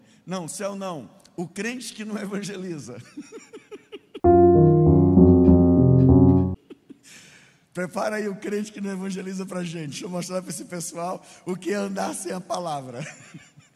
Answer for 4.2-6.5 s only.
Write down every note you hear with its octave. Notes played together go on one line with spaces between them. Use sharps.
F#2 F4
D#3
F#2
F2 F#4
F2
C3
F#2